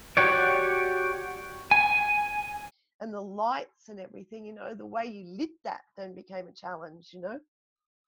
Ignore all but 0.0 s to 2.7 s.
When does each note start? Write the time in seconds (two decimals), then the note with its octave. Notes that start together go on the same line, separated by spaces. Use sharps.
0.17 F#4 G4 C#5 D5
1.71 G#5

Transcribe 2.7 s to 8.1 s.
and the lights and everything you know the way you lit that then became a challenge you know?